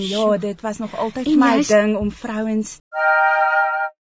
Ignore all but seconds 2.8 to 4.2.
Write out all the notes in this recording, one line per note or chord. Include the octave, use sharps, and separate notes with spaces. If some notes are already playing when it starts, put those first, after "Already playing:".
D#5 G5 A#5 F6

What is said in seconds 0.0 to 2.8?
ja, dit was nog altyd my ding om vrouens